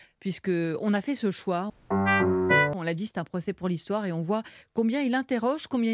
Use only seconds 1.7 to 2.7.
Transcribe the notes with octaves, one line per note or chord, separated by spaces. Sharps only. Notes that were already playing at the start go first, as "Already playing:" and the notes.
G2 G3
G4
F#2 F#3
D3 D4 B4